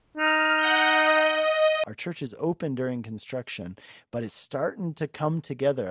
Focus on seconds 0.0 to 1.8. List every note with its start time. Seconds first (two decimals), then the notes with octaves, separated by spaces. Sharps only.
0.17 D#4 F6
0.57 F#5 G6
0.95 D#5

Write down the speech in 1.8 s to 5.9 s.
Our church is open during construction, but it's starting to come together.